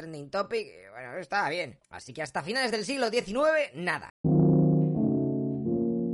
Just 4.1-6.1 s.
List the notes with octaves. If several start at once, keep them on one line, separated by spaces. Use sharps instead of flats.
D#3 F#3 C4 F4
C#3 A3 D#4 F#4
F3 A#3 C#4